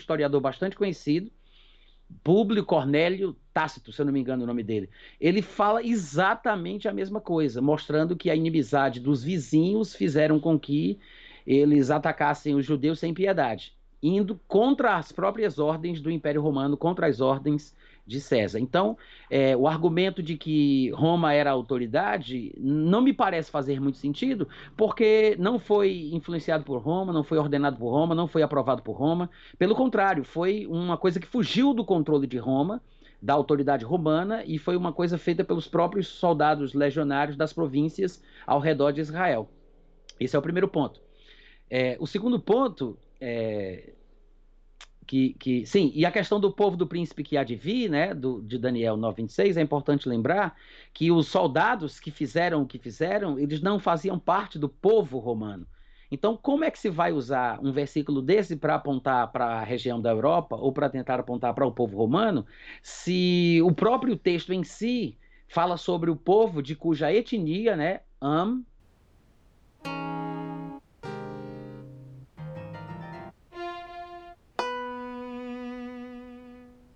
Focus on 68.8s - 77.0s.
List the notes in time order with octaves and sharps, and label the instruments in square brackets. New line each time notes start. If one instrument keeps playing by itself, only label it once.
[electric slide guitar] E3 A#5 [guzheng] C#4 [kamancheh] D#4 G#4
[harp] C3 D#3 D4 [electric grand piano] G#3 G4 A#4
[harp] D#2 D#3 C5
G#2 E3 C#4 D#4 G#5 E7
A#4 B4 D5 D#5 F5 A#5
C2 E3 F4 A4 A#5 E6
D#5 G5 A6
A#1 E2 F4 E5 F5 C6
[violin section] F4
F4
[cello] B3 [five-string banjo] B4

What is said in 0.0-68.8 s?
historiador bastante conhecido, Públio Cornélio Tácito, se eu não me engano o nome dele. Ele fala exatamente a mesma coisa, mostrando que a inimizade dos vizinhos fizeram com que eles atacassem os judeus sem piedade, indo contra as próprias ordens do Império Romano, contra as ordens de César. Então, é, o argumento de que Roma era autoridade não me parece fazer muito sentido, porque não foi influenciado por Roma, não foi ordenado por Roma, não foi aprovado por Roma. Pelo contrário, foi uma coisa que fugiu do controle de Roma, da autoridade romana, e foi uma coisa feita pelos próprios soldados legionários das províncias ao redor de Israel. Esse é o primeiro ponto. É, o segundo ponto é, que, que, sim, e a questão do povo do príncipe que há de vir, né, do, de Daniel 9:26, é importante lembrar que os soldados que fizeram o que fizeram, eles não faziam parte do povo romano. Então, como é que se vai usar um versículo desse para apontar para a região da Europa ou para tentar apontar para o povo romano, se o próprio texto em si fala sobre o povo de cuja etnia, né, am,